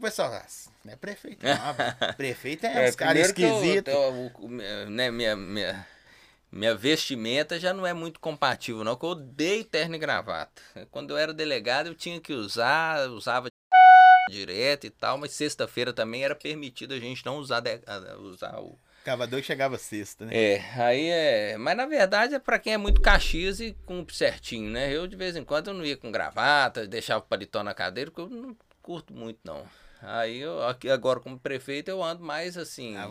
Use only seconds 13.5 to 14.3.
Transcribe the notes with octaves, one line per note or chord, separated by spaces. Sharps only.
F#5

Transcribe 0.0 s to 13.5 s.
pessoal. Ah, não é prefeito, não. prefeito é, é os caras esquisitos. Né, minha, minha minha vestimenta já não é muito compatível, não, porque eu odeio terno e gravata. Quando eu era delegado, eu tinha que usar, usava